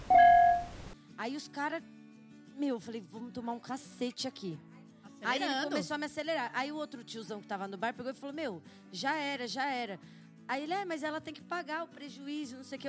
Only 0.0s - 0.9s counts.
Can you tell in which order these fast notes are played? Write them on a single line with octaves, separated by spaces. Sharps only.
F#5 F5 G#6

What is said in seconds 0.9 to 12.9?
Aí os caras, meu, eu falei, vamos tomar um cacete aqui. Aí ele começou a me acelerar. Aí o outro tiozão que tava no bar pegou e falou, meu, já era, já era. Aí ele, é, mas ela tem que pagar o prejuízo, não sei o que.